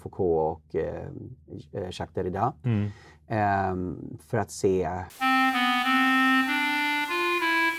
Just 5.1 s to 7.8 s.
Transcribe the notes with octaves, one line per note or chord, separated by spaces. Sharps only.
C4
B3
C4
D4
F4
E4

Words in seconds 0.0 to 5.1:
Foucault och eh, eh, Jacques Derrida. Mm. Ehm, för att se